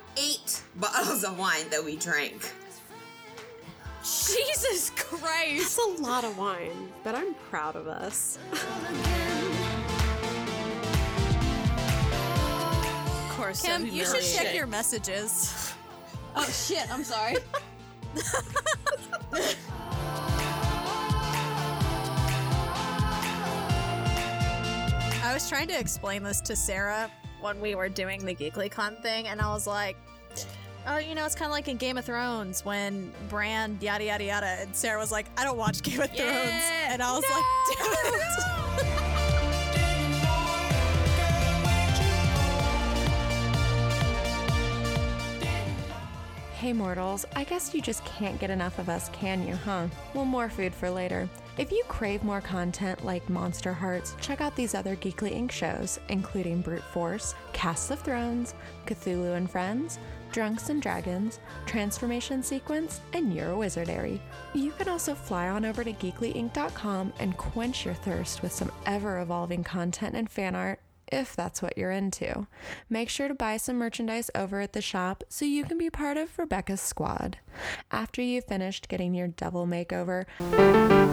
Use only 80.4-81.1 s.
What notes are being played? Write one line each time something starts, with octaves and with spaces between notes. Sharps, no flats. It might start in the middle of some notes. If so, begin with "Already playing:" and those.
Already playing: F3
A4
D2 G3 G4
A3 A4
D3 G3 G4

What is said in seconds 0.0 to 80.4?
eight bottles of wine that we drank. Jesus Christ! That's a lot of wine, but I'm proud of us. Of course, Kim, you should check humiliating. your messages. Oh shit! I'm sorry. I was trying to explain this to Sarah when we were doing the GeeklyCon thing, and I was like, "Oh, you know, it's kind of like in Game of Thrones when Bran yada yada yada." And Sarah was like, "I don't watch Game of Thrones," and I was like, "Damn it." Hey mortals, I guess you just can't get enough of us, can you, huh? Well, more food for later. If you crave more content like Monsterhearts, check out these other Geekly Inc. shows, including Brute Force, Cast of Thrones, Cthulhu and Friends, Drunks and Dragons, Transformation Sequence, and Euro Wizardary. You can also fly on over to geeklyinc.com and quench your thirst with some ever evolving content and fan art if that's what you're into. Make sure to buy some merchandise over at the shop so you can be part of Rebecca's squad. After you've finished getting your double makeover,